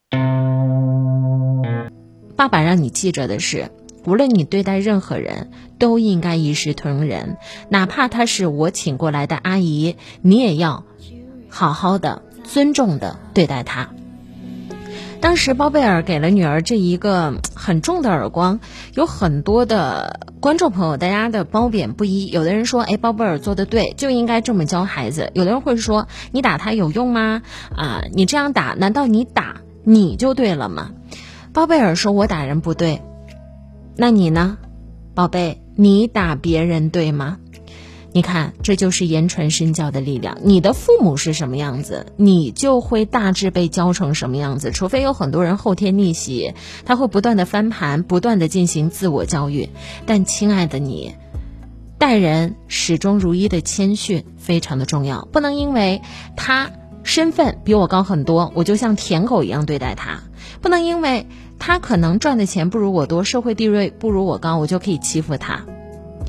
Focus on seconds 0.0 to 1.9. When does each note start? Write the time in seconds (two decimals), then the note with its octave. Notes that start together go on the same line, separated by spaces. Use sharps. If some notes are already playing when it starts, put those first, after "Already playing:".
0.13 C3
1.64 A#2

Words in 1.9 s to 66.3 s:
爸爸让你记着的是，无论你对待任何人，都应该一视同仁，哪怕她是我请过来的阿姨，你也要好好的、尊重的对待她。当时包贝尔给了女儿这一个很重的耳光，有很多的观众朋友，大家的褒贬不一。有的人说，哎，包贝尔做的对，就应该这么教孩子；有的人会说，你打他有用吗？啊，你这样打，难道你打你就对了吗？包贝尔说，我打人不对，那你呢，宝贝，你打别人对吗？你看，这就是言传身教的力量。你的父母是什么样子，你就会大致被教成什么样子。除非有很多人后天逆袭，他会不断的翻盘，不断的进行自我教育。但亲爱的你，待人始终如一的谦逊非常的重要，不能因为他身份比我高很多，我就像舔狗一样对待他；不能因为他可能赚的钱不如我多，社会地位不如我高，我就可以欺负他。